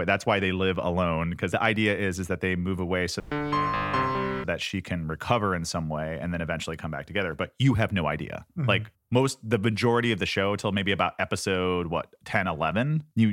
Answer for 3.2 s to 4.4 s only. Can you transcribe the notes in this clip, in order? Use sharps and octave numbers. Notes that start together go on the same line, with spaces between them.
D3
G1 C6
G1
C3 C6
G3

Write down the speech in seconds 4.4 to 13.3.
that she can recover in some way, and then eventually come back together. But you have no idea. Like most the majority of the show till maybe about episode what 10 11 you